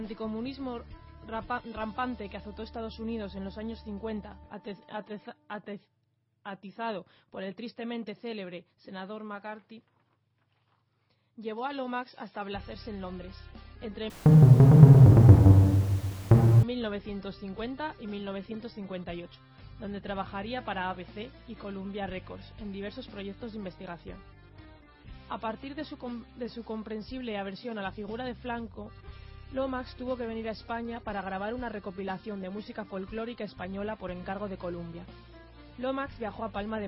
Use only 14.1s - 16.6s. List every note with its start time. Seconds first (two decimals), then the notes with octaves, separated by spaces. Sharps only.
14.26 D#3
14.42 C3
14.60 C#3
14.71 D#3
14.83 C#3
14.94 C3
15.06 G#2
15.17 A#2
15.29 G2
15.46 G2
16.31 A#2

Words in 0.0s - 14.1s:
anticomunismo rampante que azotó Estados Unidos en los años 50, atizado por el tristemente célebre senador McCarthy, llevó a Lomax a establecerse en Londres entre